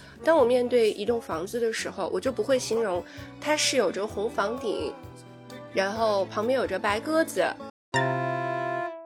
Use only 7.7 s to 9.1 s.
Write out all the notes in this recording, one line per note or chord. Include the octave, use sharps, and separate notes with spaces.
C3 E4 F4 A#5 A6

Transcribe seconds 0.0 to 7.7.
当我面对一栋房子的时候，我就不会形容它是有着红房顶，然后旁边有着白鸽子，